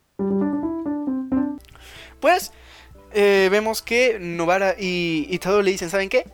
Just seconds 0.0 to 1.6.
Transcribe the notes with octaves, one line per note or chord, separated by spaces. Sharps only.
G3
G3
D4
D4
E4
D4
C4
C4
D4